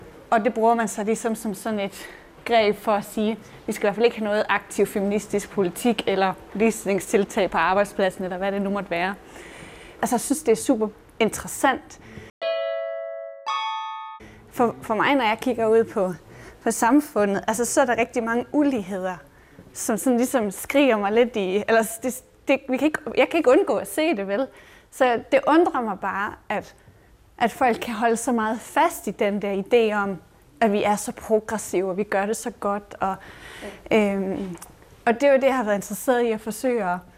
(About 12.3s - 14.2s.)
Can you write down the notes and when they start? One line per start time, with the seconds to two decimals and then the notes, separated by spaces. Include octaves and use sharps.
12.42 C#5 E5
13.47 A5 C#6 D#6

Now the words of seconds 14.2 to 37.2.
For, for mig, når jeg kigger ud på, på samfundet, altså, så er der rigtig mange uligheder, som sådan ligesom skriger mig lidt i, eller det, det, vi kan ikke, jeg kan ikke undgå at se det, vel? Så det undrer mig bare, at, at folk kan holde så meget fast i den der idé om, at vi er så progressive, og vi gør det så godt. Og, øhm, og det er jo det, jeg har været interesseret i at forsøge at,